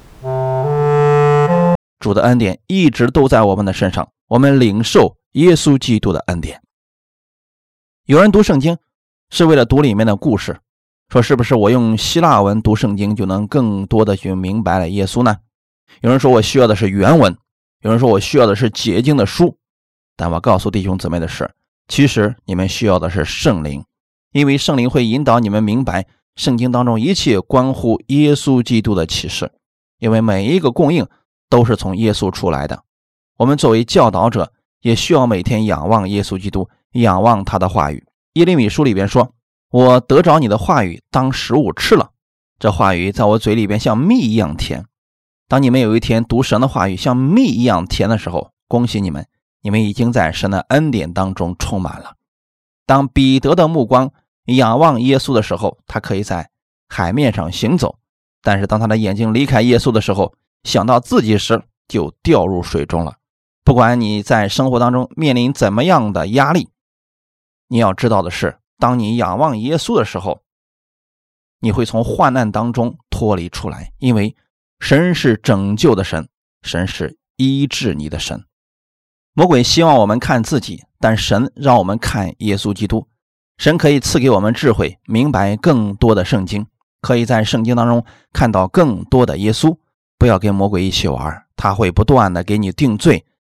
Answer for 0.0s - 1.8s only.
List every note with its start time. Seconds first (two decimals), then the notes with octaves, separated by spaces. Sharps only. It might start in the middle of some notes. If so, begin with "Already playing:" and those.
0.22 C3
0.63 D3
1.48 F3